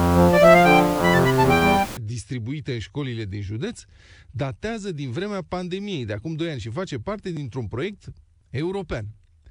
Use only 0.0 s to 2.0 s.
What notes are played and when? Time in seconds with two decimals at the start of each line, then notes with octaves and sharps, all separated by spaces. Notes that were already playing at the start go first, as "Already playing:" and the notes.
Already playing: F2
0.16 F3
0.33 D5
0.41 F3 E5
0.54 F5
0.64 D3 G5
0.89 F2
1.03 B5
1.13 C3 A5
1.25 B5
1.38 E2 A5
1.50 G5
1.62 G3